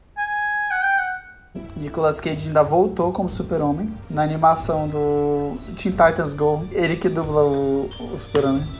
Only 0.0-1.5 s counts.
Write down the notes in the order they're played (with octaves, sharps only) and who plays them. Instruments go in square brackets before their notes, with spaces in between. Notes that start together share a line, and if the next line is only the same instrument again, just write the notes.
[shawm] G#5
F#5
G5
F#5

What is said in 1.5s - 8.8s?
Nicolas Cage ainda voltou como super-homem na animação do Teen Titans Go. Ele que dubla o, o super-homem.